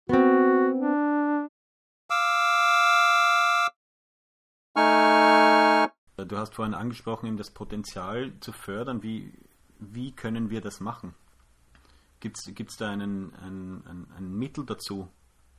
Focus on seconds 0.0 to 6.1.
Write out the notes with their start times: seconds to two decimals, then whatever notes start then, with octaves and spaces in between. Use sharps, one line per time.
0.09 B3 C4 F#4
0.78 D4
2.10 F5 D6 E6
4.76 A3 D#4 G#5 C#6 F6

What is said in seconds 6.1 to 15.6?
Du hast vorhin angesprochen, eben das Potenzial zu fördern. Wie, wie können wir das machen? Gibt es da einen, ein, ein, ein Mittel dazu?